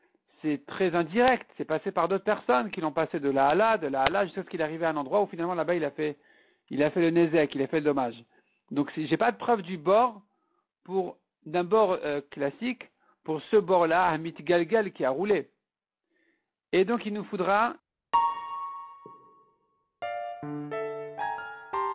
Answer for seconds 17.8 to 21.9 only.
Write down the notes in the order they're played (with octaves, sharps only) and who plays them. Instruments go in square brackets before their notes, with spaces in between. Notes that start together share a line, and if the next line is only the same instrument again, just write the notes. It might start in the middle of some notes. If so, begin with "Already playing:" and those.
[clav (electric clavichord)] A#5 [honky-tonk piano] C#6
[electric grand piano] D5 F5
D3
A4 E5
G5 G#5 A#5 G#6
F6
G4 A5 A#5 C6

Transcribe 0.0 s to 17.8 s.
C'est très indirect, c'est passé par d'autres personnes qui l'ont passé de là à là, de là à là, jusqu'à ce qu'il arrivé à un endroit où finalement là-bas il a fait, il a fait le nézek, il a fait le dommage. Donc j'ai pas de preuve du bord pour d'un bord euh, classique pour ce bord-là, Hamit Galgal qui a roulé. Et donc il nous faudra,